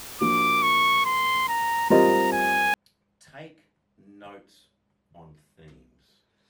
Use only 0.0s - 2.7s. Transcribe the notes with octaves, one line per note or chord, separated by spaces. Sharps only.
F3 A#3 D4 F#4 D6
C#6
C6
A#5
G3 C4 F4 A#4 D#5 A#5
G#5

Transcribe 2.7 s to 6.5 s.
take notes on themes.